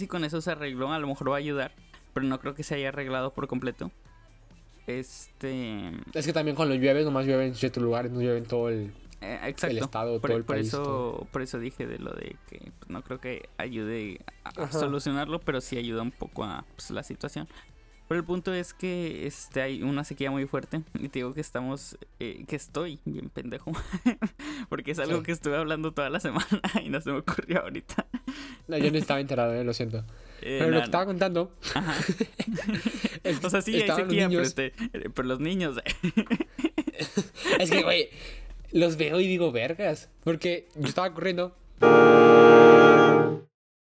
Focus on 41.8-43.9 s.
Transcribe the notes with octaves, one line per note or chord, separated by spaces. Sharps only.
A#2 D3 D#3 G4 G#4 A#4